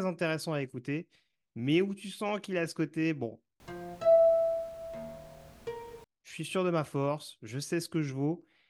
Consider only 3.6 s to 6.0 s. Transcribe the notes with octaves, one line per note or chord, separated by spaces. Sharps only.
F3
E5
D#2
A#4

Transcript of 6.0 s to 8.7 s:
je suis sûr de ma force, je sais ce que je vaux.